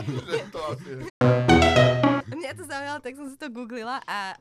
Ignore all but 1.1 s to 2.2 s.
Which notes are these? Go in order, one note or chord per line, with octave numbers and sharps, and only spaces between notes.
B2
E2 F#5
E5
B2 D#5
C#4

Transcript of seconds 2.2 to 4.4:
Mňa to zaujalo, tak som si to googlila a, a